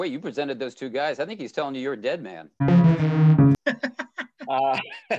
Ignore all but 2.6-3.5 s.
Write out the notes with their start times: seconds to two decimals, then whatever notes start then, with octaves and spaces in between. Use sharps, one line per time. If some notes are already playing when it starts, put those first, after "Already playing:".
Already playing: C#3
2.68 F3
2.84 E3
2.99 D#3
3.38 C#3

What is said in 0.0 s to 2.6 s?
Wait, you presented those two guys. I think he's telling you you're a dead man.